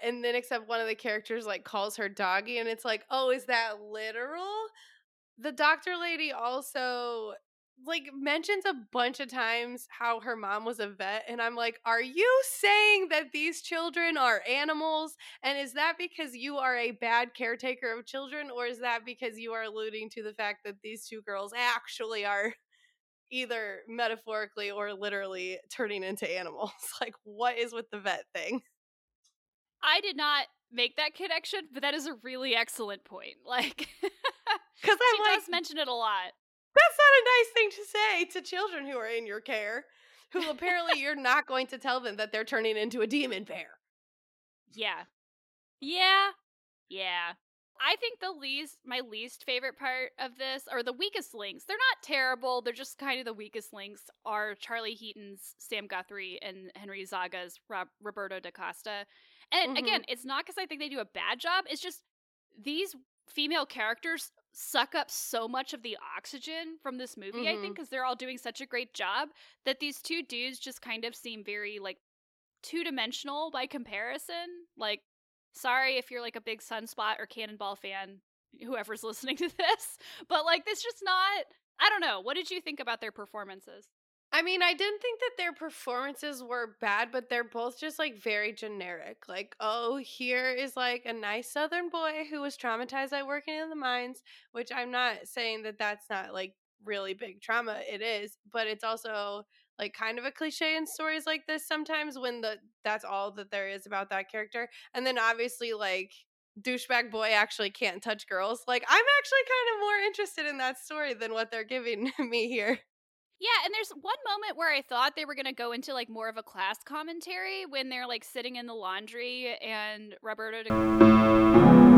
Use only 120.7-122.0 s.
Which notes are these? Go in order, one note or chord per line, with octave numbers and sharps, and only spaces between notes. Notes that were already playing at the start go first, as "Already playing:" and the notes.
Already playing: A2
A2
A#2 C#3 F3 G#3 B3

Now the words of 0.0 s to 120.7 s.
And then except one of the characters like calls her doggy and it's like, "Oh, is that literal?" The doctor lady also like mentions a bunch of times how her mom was a vet and I'm like, "Are you saying that these children are animals? And is that because you are a bad caretaker of children or is that because you are alluding to the fact that these two girls actually are either metaphorically or literally turning into animals. like, what is with the vet thing? I did not make that connection, but that is a really excellent point. Like, because she like, does mention it a lot. That's not a nice thing to say to children who are in your care, who apparently you're not going to tell them that they're turning into a demon bear. Yeah. Yeah. Yeah. I think the least my least favorite part of this or the weakest links. They're not terrible. They're just kind of the weakest links are Charlie Heaton's Sam Guthrie and Henry Zaga's Rob, Roberto da Costa. And mm-hmm. again, it's not because I think they do a bad job. It's just these female characters suck up so much of the oxygen from this movie. Mm-hmm. I think because they're all doing such a great job that these two dudes just kind of seem very like two dimensional by comparison. Like sorry if you're like a big Sunspot or Cannonball fan, whoever's listening to this, but like this just not. I don't know. What did you think about their performances? I mean, I didn't think that their performances were bad, but they're both just like very generic. Like, oh, here is like a nice southern boy who was traumatized by working in the mines, which I'm not saying that that's not like really big trauma. It is, but it's also like kind of a cliche in stories like this sometimes when the that's all that there is about that character. And then obviously like douchebag boy actually can't touch girls. Like I'm actually kind of more interested in that story than what they're giving me here. Yeah, and there's one moment where I thought they were going to go into like more of a class commentary when they're like sitting in the laundry and Roberto da